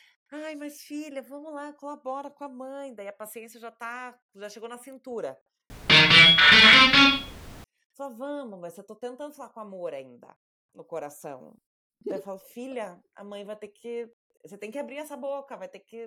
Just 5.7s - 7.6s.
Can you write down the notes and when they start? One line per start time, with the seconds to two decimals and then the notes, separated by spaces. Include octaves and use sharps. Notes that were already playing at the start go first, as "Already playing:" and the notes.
5.91 D#3
6.11 E3
6.52 A3
6.73 C4
6.94 C#4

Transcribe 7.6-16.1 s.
Só vamos, mas eu tô tentando falar com amor ainda, no coração. Daí eu falo, filha, a mãe vai ter que. Você tem que abrir essa boca, vai ter que.